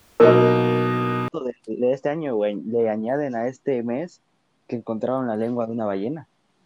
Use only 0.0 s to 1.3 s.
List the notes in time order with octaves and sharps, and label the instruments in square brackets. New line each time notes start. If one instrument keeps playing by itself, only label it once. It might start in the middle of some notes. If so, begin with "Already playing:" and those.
[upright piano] B2 F#3 A#3 D#4 [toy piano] A#4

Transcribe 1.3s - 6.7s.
de, de este año, güey, le añaden a este mes que encontraron la lengua de una ballena